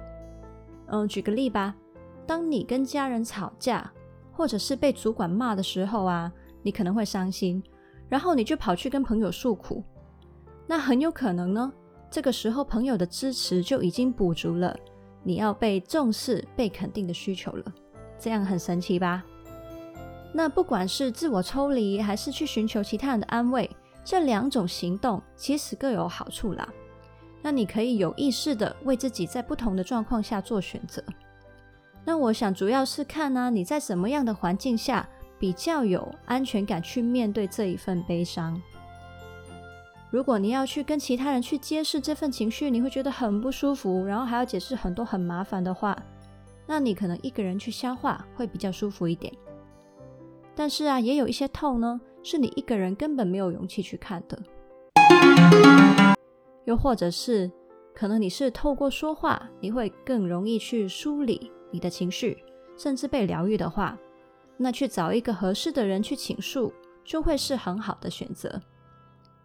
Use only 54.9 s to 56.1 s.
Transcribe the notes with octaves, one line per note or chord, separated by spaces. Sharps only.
G#5
F4
C#4
F3
G#4
C#4
G3
G3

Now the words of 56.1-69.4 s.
又或者是可能你是透过说话，你会更容易去梳理你的情绪。甚至被疗愈的话，那去找一个合适的人去倾诉，就会是很好的选择。